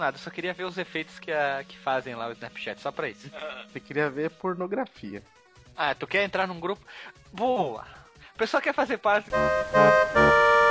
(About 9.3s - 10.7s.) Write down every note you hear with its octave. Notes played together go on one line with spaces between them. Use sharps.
D2 C5 D#5
D3 G#3 C5 D#5
D2 A#4 D5